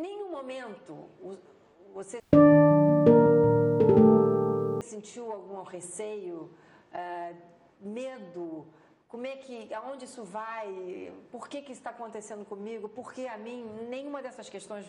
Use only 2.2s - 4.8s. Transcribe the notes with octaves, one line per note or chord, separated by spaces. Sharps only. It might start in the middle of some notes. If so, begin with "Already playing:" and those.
D#3 D4 D5
D#3
F#3
A#3
A#2 A#3 A#4
A#3
A#2
A#2
A3 A4
G4
A3 A4
A3
A3
A3